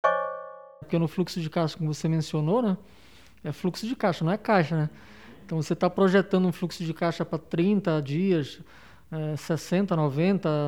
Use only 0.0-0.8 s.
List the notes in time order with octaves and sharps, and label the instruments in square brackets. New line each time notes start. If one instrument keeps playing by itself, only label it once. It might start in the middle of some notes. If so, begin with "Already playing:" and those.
[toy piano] C5 C#5 D#5 G#5 C#6 D6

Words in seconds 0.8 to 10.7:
Porque no fluxo de caixa, como você mencionou, né? É fluxo de caixa, não é caixa, né? Então você está projetando um fluxo de caixa para 30 dias, é, 60, 90,